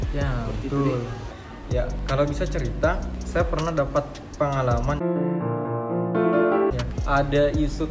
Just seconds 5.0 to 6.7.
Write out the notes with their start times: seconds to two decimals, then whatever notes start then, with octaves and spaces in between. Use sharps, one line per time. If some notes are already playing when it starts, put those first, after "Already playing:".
Already playing: F3 E4
5.15 D3
5.40 A#2
5.65 A#2
5.89 F3
6.15 A3 F4
6.24 E4
6.33 D4 F4
6.39 A3
6.52 E4 G4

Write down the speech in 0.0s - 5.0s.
Ya, Seperti itu betul. deh. Ya, kalau bisa cerita, saya pernah dapat pengalaman